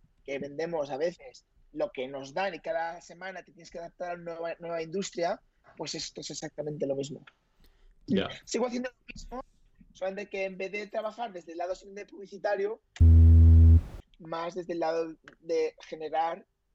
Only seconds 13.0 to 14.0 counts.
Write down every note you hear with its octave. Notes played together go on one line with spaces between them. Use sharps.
E2